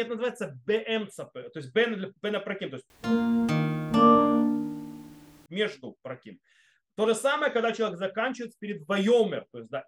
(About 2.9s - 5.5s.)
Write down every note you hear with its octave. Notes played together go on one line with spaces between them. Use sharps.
A#3 F4
D#3
A#3 D4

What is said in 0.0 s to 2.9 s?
это называется БМЦП, то есть бен, бен проким, то есть